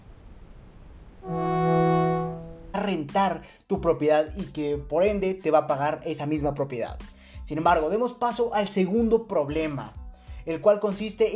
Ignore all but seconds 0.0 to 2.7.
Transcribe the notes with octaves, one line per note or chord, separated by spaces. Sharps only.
E3 F#4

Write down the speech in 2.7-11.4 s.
a rentar tu propiedad y que por ende te va a pagar esa misma propiedad. Sin embargo, demos paso al segundo problema el cual consiste